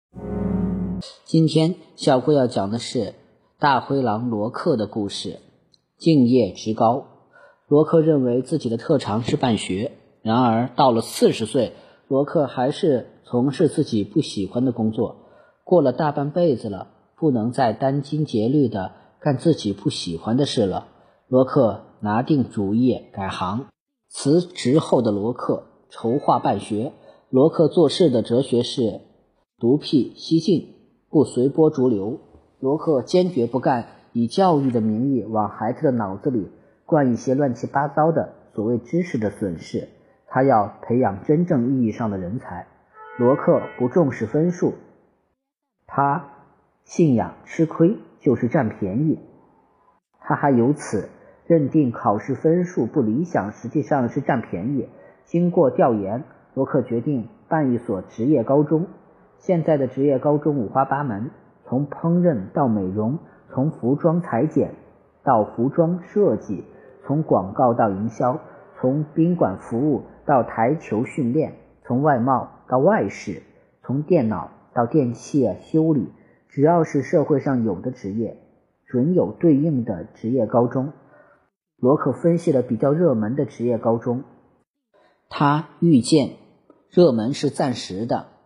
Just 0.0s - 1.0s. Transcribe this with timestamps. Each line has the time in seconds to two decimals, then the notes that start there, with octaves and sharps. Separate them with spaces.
0.17 C2 G#2 F3 F#3 G#3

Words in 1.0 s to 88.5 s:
今天，小顾要讲的是大灰狼罗克的故事。敬业职高，罗克认为自己的特长是办学，然而到了四十岁，罗克还是从事自己不喜欢的工作。过了大半辈子了，不能再殚精竭虑的干自己不喜欢的事了。罗克拿定主意改行。辞职后的罗克筹划办学。罗克做事的哲学是独辟蹊径，不随波逐流。罗克坚决不干以教育的名义往孩子的脑子里灌一些乱七八糟的所谓知识的损失。他要培养真正意义上的人才。罗克不重视分数。他信仰吃亏就是占便宜，他还由此认定考试分数不理想实际上是占便宜。经过调研，罗克决定办一所职业高中。现在的职业高中五花八门，从烹饪到美容，从服装裁剪到服装设计，从广告到营销，从宾馆服务到台球训练，从外贸到外事，从电脑。到电器修理，只要是社会上有的职业，准有对应的职业高中。罗克分析了比较热门的职业高中，他预见热门是暂时的，